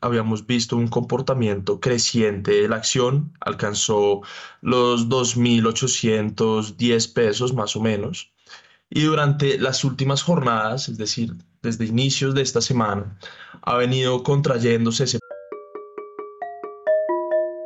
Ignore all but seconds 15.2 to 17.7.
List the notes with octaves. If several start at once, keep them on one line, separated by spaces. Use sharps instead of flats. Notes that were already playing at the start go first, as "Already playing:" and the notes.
Already playing: B4
D5
G#4
G#4
G#4
G#4
F5
G#4
D#5
F4
D#5